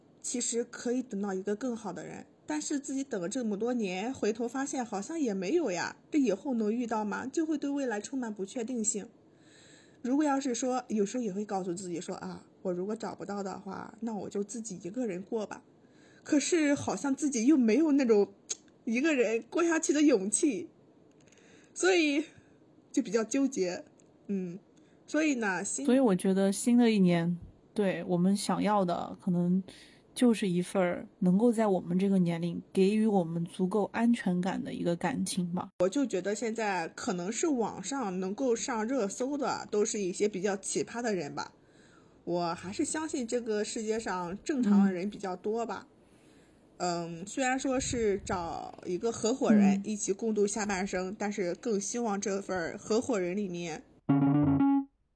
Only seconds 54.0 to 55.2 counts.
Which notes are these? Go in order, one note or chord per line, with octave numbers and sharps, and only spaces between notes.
D3 C#4
C#4
D3
D4
F#2 C#4
C#4